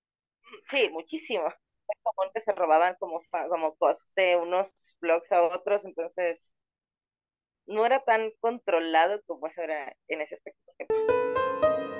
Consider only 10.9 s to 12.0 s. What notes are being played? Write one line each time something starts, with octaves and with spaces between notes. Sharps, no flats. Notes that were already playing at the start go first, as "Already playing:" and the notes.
Already playing: A4
B4
C5
D#5